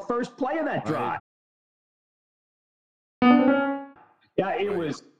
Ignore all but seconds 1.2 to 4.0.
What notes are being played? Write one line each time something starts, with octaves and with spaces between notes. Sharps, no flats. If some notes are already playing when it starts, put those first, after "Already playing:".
B3
D4
C4
C#4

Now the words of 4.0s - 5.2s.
Right. Yeah, it right. was